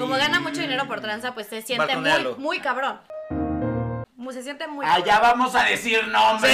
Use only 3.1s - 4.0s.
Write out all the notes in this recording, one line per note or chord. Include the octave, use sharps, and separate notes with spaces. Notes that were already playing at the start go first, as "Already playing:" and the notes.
Already playing: D#5
D#2 D#3 C4
A#2 A#3 C5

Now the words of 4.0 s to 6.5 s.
Muy- se siente muy Allá cabrón. vamos a decir nombres.